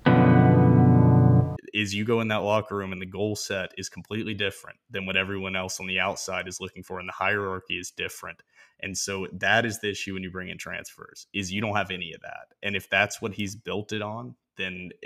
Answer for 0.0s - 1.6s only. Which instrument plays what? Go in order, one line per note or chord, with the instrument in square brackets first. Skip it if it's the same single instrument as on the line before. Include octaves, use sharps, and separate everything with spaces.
[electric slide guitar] F#2 B2 D3 F3 B3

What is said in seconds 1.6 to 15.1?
is you go in that locker room and the goal set is completely different than what everyone else on the outside is looking for, and the hierarchy is different. And so that is the issue when you bring in transfers is you don't have any of that. And if that's what he's built it on, then